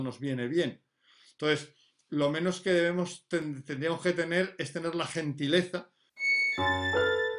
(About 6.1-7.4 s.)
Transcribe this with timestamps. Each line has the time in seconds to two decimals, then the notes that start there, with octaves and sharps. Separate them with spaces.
6.20 C#7
6.58 F#2 A6
6.93 A4 B4 F6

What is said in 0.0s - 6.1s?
nos viene bien. Entonces, lo menos que debemos, tendríamos que tener es tener la gentileza